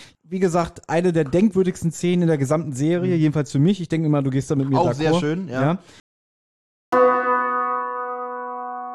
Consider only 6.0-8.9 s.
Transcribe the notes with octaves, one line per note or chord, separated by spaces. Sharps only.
B3 F#4